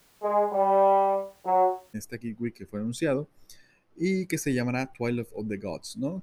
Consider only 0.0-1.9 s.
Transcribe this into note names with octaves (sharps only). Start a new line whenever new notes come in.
G#3
G3
F#3